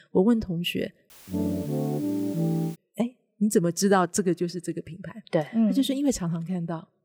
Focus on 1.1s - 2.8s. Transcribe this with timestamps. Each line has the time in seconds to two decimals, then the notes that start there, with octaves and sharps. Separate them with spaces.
1.29 F#2 E3 A3 D4
1.64 D3 A3 C4 F#4
1.99 A2 G3 D4
2.32 E3 A3 D4 G4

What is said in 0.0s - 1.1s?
我问同学